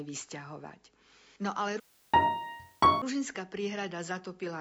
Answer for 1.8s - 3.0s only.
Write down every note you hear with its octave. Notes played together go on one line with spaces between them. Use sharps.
A#5
C#6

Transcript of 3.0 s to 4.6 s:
Ružinská priehrada zatopila